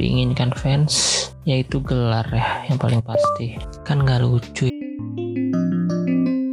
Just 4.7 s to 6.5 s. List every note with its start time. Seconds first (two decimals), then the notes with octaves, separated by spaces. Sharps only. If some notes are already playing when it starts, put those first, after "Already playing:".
Already playing: D4
4.81 C4
4.99 A2
5.18 F4
5.36 C4
5.53 F3 D#5
5.72 F3
5.90 F3 D5
6.07 C4
6.26 C4 C5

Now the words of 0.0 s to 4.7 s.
diinginkan fans yaitu gelar ya yang paling pasti. Kan nggak lucu